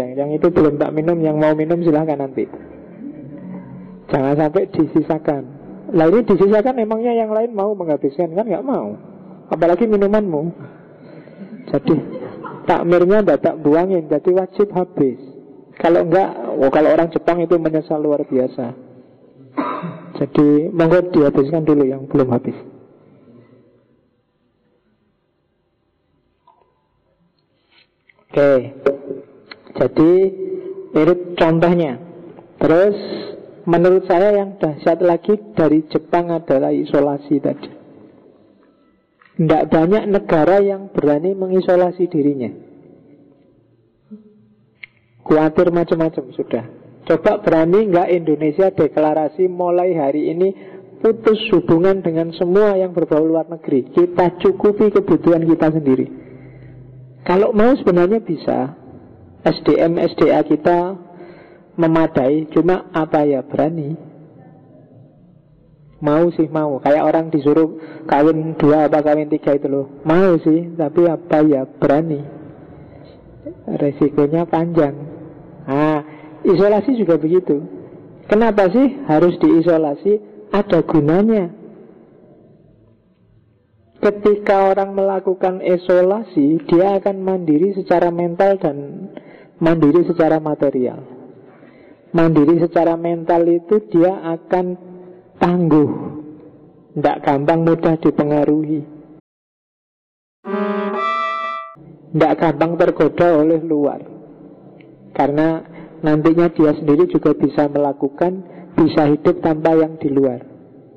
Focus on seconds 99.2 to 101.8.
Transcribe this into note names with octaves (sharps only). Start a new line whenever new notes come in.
G3 G#3
E5 D6